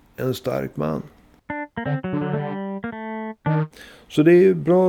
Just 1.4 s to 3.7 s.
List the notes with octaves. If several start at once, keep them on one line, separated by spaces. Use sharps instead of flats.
D4
A#3
D3 C4
F#3
D3
F#3
A3
G3
A#3
A3
D#3 D4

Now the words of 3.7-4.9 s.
Så det är ju bra